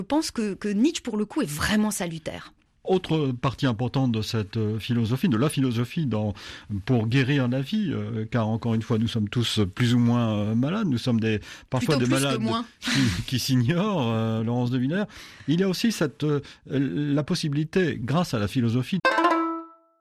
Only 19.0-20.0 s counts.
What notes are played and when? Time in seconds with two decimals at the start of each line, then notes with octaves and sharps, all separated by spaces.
19.05 C5
19.11 A3
19.18 E4
19.24 F4
19.30 E4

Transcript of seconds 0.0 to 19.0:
pense que, que Nietzsche pour le coup est vraiment salutaire. Autre partie importante de cette euh, philosophie, de la philosophie dans, pour guérir la vie, euh, car encore une fois, nous sommes tous plus ou moins euh, malades, nous sommes des, parfois Plutôt des malades qui, qui s'ignorent, euh, Laurence de Villers. Il y a aussi cette, euh, la possibilité, grâce à la philosophie,